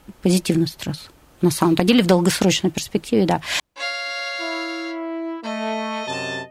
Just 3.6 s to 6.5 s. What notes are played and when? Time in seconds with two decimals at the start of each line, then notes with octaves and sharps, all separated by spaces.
3.76 C#5 F5
4.40 E4
5.44 A3 D#5
6.07 F#2 C3 A5